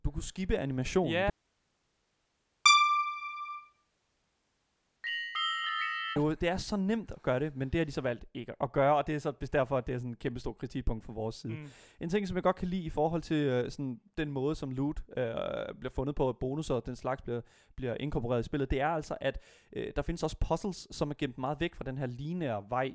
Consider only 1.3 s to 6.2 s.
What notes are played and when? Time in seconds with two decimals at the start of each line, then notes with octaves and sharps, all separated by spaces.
2.66 D6
5.04 A#6 B6 F7 F#7
5.35 D#6 E6 C7 G7
5.64 E6 A6 G7
5.79 A#6 B6 C#7 E7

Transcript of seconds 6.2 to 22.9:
Det, er det er så nemt at gøre det, men det har de så valgt ikke at gøre, og det er så derfor, at det er sådan et kæmpe stort kritikpunkt fra vores side. Mm. En ting, som jeg godt kan lide i forhold til øh, sådan, den måde, som loot øh, bliver fundet på, bonusser og den slags bliver, bliver inkorporeret i spillet, det er altså, at øh, der findes også puzzles, som er gemt meget væk fra den her lineære vej